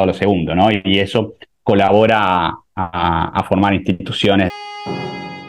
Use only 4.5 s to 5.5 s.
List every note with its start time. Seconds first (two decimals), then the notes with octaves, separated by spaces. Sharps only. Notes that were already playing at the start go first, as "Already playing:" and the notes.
Already playing: G#4
4.86 E1 E2 C#3 F#3